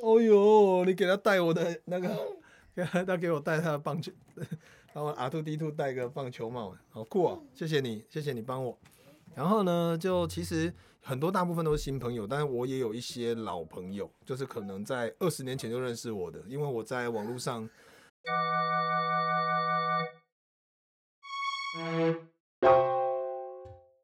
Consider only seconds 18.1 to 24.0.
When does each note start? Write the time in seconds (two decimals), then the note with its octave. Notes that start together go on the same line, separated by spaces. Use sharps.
18.27 E3 D#5 F#5 D6 F#6
21.21 C#6
21.72 E3
22.62 F#4 C5 E5 G5 C#6 D#6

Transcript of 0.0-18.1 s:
哦呦，你给他带我的那个，他给我带他的棒球，帮我 R two D two 戴个棒球帽，好酷哦！谢谢你，谢谢你帮我。然后呢，就其实很多大部分都是新朋友，但是我也有一些老朋友，就是可能在二十年前就认识我的，因为我在网络上。